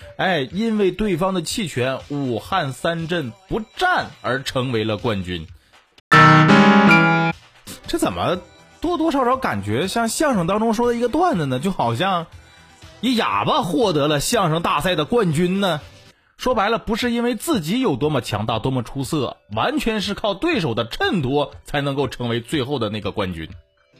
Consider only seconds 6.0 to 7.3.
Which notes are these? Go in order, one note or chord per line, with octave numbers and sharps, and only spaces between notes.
B1 D#3 E6 A6
G3 G#3 C#4
E3 F6 D7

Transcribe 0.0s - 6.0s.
哎，因为对方的弃权，武汉三镇不战而成为了冠军。